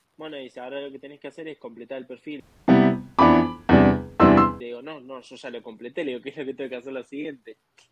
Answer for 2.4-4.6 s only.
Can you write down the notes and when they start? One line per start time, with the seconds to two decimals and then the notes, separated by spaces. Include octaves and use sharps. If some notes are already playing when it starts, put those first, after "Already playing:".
2.68 C3 G3 B3 E4
3.19 F2 E3 B3 D4 B5 D6
3.69 E2 C3 G3 D4
4.20 E2 C3 E3 G3 D4 C6 E6
4.37 C6 E6